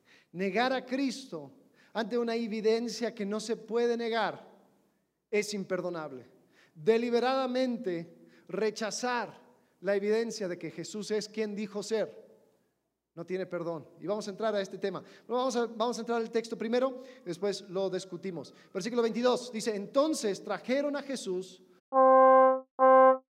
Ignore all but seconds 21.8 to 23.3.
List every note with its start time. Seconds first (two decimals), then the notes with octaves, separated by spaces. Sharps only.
21.95 C4
22.80 C4